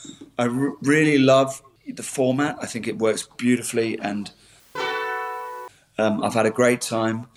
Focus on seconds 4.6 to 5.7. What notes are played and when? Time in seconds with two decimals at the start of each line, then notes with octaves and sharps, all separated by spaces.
4.75 F#4 A4 B4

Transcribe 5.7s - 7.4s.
um, I've had a great time.